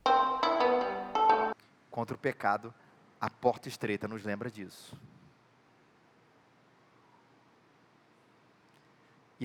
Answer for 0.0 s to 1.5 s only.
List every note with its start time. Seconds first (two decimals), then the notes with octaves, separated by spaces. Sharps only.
0.06 C4
0.43 E4
0.60 B3
0.81 G3
1.15 A4
1.29 A3